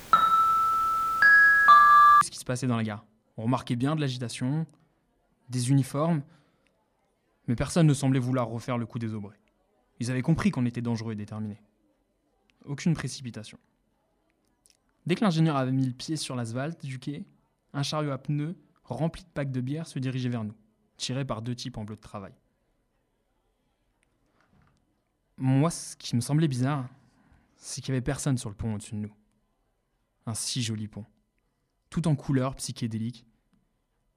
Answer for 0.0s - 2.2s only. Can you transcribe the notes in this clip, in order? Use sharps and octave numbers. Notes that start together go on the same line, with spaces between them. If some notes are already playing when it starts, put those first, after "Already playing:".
E6
G#6
D6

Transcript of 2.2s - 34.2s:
ce qui se passait dans la gare. On remarquait bien de l'agitation, des uniformes, mais personne ne semblait vouloir refaire le coup des aubrets. Ils avaient compris qu'on était dangereux et déterminés. Aucune précipitation. Dès que l'ingénieur avait mis le pied sur l'asphalte du quai, un chariot à pneus rempli de packs de bière se dirigeait vers nous, tiré par deux types en bleu de travail. Moi, ce qui me semblait bizarre, c'est qu'il n'y avait personne sur le pont au-dessus de nous. Un si joli pont. Tout en couleur psychédélique,